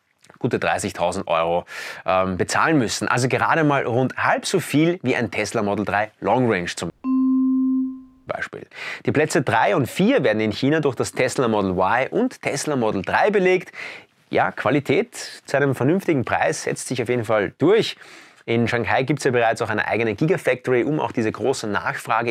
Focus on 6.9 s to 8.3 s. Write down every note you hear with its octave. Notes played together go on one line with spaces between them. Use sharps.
C4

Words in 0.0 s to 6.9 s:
gute 30.000 Euro ähm, bezahlen müssen. Also gerade mal rund halb so viel wie ein Tesla Model 3 Long Range zum